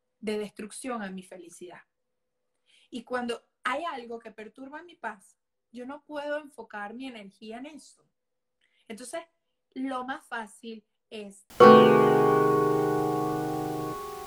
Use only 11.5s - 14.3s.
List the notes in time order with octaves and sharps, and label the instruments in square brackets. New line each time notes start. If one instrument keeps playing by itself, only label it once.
[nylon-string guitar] C3 D#3 A3 [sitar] G#3 [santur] F#4 G4 [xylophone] B4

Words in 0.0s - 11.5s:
de destrucción a mi felicidad. Y cuando hay algo que perturba mi paz, yo no puedo enfocar mi energía en eso. Entonces, lo más fácil es